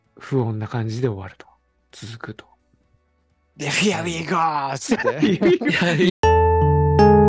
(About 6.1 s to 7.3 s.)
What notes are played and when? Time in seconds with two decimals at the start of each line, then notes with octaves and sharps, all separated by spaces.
6.23 E2 A4 A5
6.62 D3
6.99 G#3 G#4 G#5